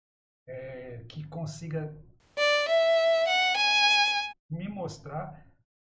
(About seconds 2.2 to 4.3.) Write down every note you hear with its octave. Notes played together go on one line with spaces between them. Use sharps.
D5
E5
F#5
G#5